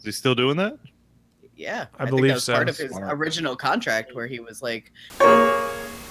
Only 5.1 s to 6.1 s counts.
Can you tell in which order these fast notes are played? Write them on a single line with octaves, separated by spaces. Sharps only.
C#5 A#3 G#4